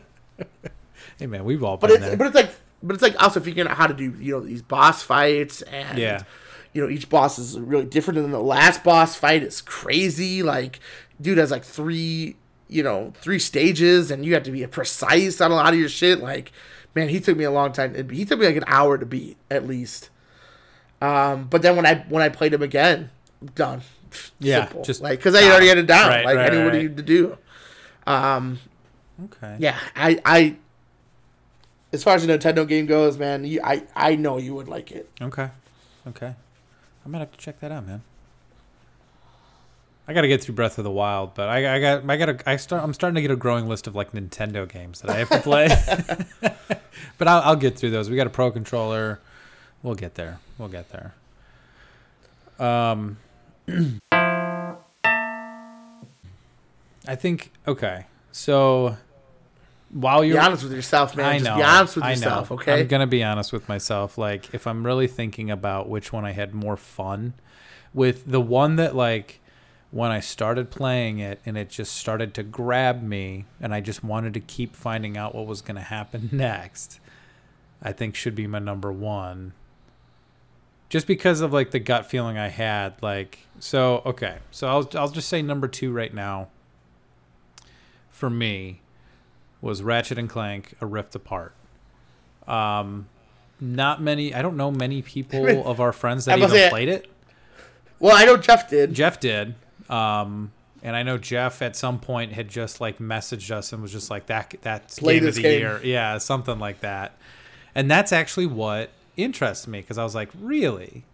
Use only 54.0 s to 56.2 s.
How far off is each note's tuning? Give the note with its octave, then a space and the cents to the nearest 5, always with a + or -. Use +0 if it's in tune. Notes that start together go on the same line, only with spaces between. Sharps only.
F3 +0 E4 +0
A#3 +0 E5 -20 A5 +30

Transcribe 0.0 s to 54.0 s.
hey man, we've all But been it's there. but it's like but it's like also figuring out how to do you know these boss fights and Yeah. you know each boss is really different than the last boss fight is crazy like dude has like three you know three stages and you have to be precise on a lot of your shit like man he took me a long time he took me like an hour to beat at least um but then when I when I played him again done Yeah, Simple. just like because I already had it down Right, like right, I knew what right. he had to do um okay. yeah, I, I, as far as the Nintendo game goes, man, you, I, I know you would like it. Okay. Okay. I might have to check that out, man. I got to get through Breath of the Wild, but I, I got I got to I start I'm starting to get a growing list of like Nintendo games that I have to play. but I'll, I'll get through those. We got a Pro controller. We'll get there. We'll get there. Um,